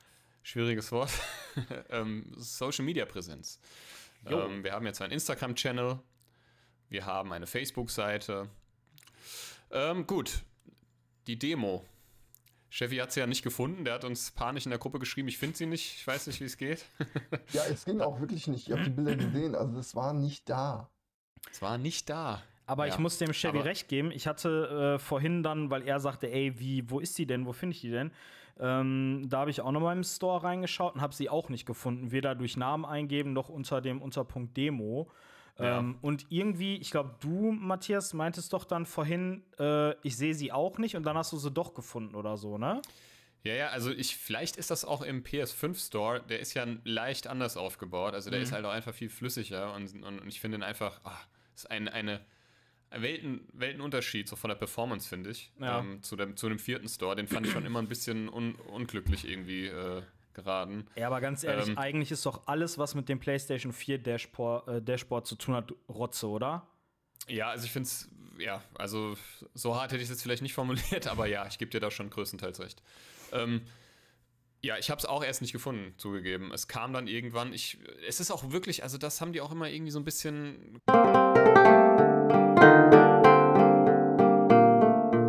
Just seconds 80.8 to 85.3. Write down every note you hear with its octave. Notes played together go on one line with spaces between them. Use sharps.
C4
A#3
G3 A#3
C4
C3 A#4
A4
G4
G3 A3 A#3 A4
D3
G3 A#3
D3 D#3 D#4 F4
D3 G3 A#3 D4
D3 C4
G3 A#3
D3
G3 A#3
A#2 A#3
A3
A#2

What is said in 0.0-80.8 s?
schwieriges Wort, ähm, Social Media Präsenz. Ähm, wir haben jetzt einen Instagram-Channel, wir haben eine Facebook-Seite. Ähm, gut, die Demo Chevy hat sie ja nicht gefunden. Der hat uns panisch in der Gruppe geschrieben, ich finde sie nicht, ich weiß nicht, wie es geht. ja, es ging auch wirklich nicht. Ich habe die Bilder gesehen, also es war nicht da. Es war nicht da. Aber ja. ich muss dem Chevy Aber recht geben. Ich hatte äh, vorhin dann, weil er sagte, ey, wie, wo ist die denn? Wo finde ich die denn? Ähm, da habe ich auch nochmal im Store reingeschaut und habe sie auch nicht gefunden. Weder durch Namen eingeben noch unter dem Unterpunkt Demo. Ja. Ähm, und irgendwie, ich glaube, du, Matthias, meintest doch dann vorhin, äh, ich sehe sie auch nicht und dann hast du sie doch gefunden oder so, ne? Ja, ja, also ich, vielleicht ist das auch im PS5 Store, der ist ja leicht anders aufgebaut, also der mhm. ist halt auch einfach viel flüssiger und, und, und ich finde ihn einfach, ach, ist ein, eine Welten, Weltenunterschied so von der Performance, finde ich, ja. ähm, zu, dem, zu dem vierten Store, den fand ich schon immer ein bisschen un, unglücklich irgendwie äh, geraten. Ja, aber ganz ehrlich, ähm, eigentlich ist doch alles, was mit dem PlayStation 4 Dashboard, äh, Dashboard zu tun hat, Rotze, oder? Ja, also ich finde es, ja, also so hart hätte ich es jetzt vielleicht nicht formuliert, aber ja, ich gebe dir da schon größtenteils recht. Ähm, ja, ich habe es auch erst nicht gefunden, zugegeben. Es kam dann irgendwann. Ich, es ist auch wirklich, also das haben die auch immer irgendwie so ein bisschen